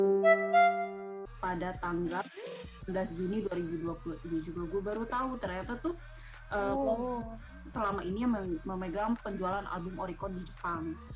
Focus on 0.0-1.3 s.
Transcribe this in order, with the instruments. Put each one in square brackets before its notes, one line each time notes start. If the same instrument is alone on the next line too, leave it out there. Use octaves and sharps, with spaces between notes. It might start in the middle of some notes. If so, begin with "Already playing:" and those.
Already playing: [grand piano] G3
[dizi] E5
F5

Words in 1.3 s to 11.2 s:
pada tanggal 11 Juni 2020 ini juga gue baru tahu ternyata tuh Oh. selama ini yang mem- memegang penjualan album Oricon di Jepang